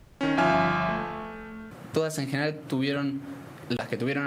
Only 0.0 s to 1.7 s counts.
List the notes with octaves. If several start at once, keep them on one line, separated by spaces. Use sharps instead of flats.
D#3 C#4
G1 F3 E5 G#5 F6
A3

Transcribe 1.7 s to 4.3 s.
todas en general tuvieron, las que tuvieron